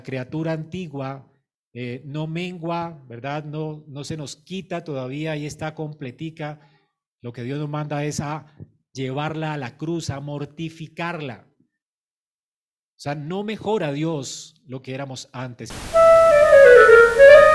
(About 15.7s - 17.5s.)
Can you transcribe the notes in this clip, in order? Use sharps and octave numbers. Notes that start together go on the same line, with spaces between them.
E5
D5
D#5
C#5
B4
A4
A#4
C#5
D5
D#5